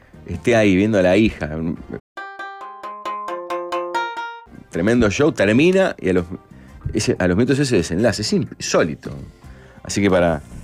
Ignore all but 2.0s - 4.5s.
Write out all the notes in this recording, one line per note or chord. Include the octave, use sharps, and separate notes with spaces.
G4
G4
G#3
G#3
G#3
F3
F3
F3
A#4
A#4